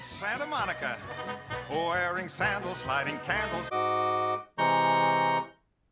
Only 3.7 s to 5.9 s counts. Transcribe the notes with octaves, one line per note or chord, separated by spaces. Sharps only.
G#2 F#4 D#5 D6
C3 E3 G#3 A#5 C#6 G6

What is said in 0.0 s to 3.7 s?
Santa Monica wearing sandals, lighting candles